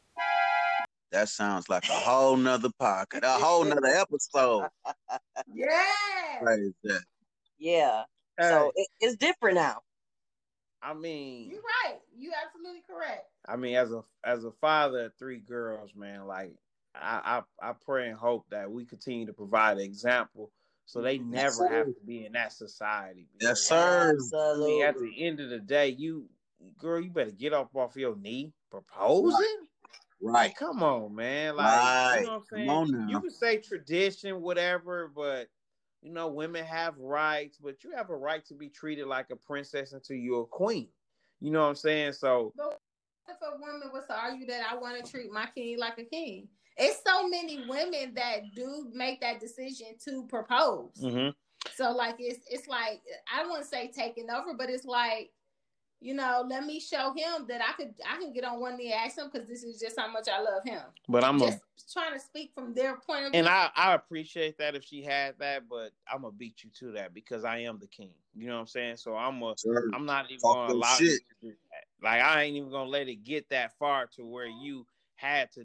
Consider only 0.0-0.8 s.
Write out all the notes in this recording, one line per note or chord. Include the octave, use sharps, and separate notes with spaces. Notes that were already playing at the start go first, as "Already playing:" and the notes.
F5 G5 G#5 B5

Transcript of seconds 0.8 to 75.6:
That sounds like a whole nother pocket, a whole nother episode. yeah What is that? yeah Hey, so it, it's different now I mean, You're right. You absolutely correct. I mean, as a as a father of three girls, man, like I I, I pray and hope that we continue to provide an example so they never sir. have to be in that society. Yes, Because, sir. I absolutely mean, at the end of the day, you girl, you better get up off your knee proposing. Right. Like, come on, man. Like, Right. you know what I'm saying? Come on now. You can say tradition, whatever, but you know, women have rights, but you have a right to be treated like a princess until you're a queen. You know what I'm saying? So But if a woman was to argue that I want to treat my king like a king, it's so many women that do make that decision to propose. mhm. So like it's it's like I don't want to say taking over, but it's like you know, let me show him that I could I can get on one knee and ask him because this is just how much I love him. but I'm a just trying to speak from their point of view. and I, I appreciate that if she had that, but I'm gonna beat you to that because I am the king. You know what I'm saying? So I'm a Sir. I'm not even Talk gonna your allow you to do that. Like I ain't even gonna let it get that far to where you had to